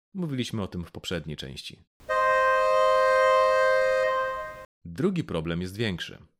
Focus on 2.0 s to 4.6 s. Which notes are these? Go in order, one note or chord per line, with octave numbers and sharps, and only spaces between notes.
C5 D#5